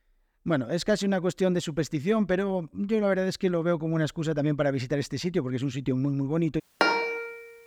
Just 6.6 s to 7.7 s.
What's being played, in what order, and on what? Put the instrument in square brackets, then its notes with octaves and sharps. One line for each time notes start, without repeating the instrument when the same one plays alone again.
[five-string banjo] A#4